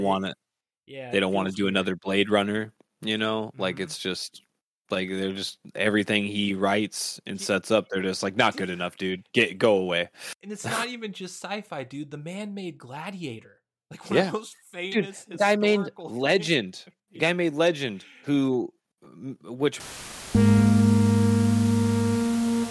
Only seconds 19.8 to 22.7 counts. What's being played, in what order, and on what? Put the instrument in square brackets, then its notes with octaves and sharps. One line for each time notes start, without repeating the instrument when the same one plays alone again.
[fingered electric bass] G#2 [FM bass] A#3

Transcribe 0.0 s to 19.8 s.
want to. Yeah, They don't want to do another Blade Runner. You know, like Mhm. it's just like they're just everything he writes and He- sets up. They're just like not good enough, dude. Get go away. And it's not even just sci-fi, dude. The man made Gladiator, like one Yeah. of those famous the guy made. Legend. Guy made Legend, who which